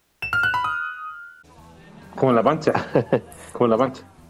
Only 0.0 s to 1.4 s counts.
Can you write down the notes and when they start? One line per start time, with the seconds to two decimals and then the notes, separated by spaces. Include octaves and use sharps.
0.22 E7
0.33 F6
0.43 F#6
0.54 B5
0.64 D#6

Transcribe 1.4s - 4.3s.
Como en la pancha. Como en la pancha.